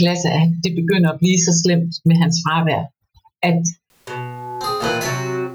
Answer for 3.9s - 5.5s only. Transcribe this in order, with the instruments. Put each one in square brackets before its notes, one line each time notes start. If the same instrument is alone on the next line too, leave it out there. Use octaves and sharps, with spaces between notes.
[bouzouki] B2
[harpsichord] C4 G#4
[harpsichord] A#2 E3 C4 [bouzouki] F4 A4 B4
[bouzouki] C3 F#3 F#4 [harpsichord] E5 G#5 A5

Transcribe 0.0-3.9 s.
klasse, at det begynder at blive så slemt med hans fravær, at